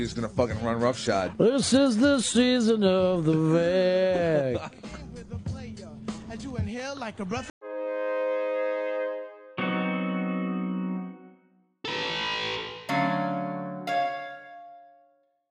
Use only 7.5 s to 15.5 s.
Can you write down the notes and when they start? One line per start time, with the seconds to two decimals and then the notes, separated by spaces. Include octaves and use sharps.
7.63 D#4 G#4 C5
9.58 F#3 B3 C4 D#4 F#4
11.85 A4 B4
12.89 D3 F#3 A3 C#4 F5
13.87 C#5 F5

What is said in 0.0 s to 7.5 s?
just gonna fucking run roughshod. This is the season of the Vic. As you inhale like a breath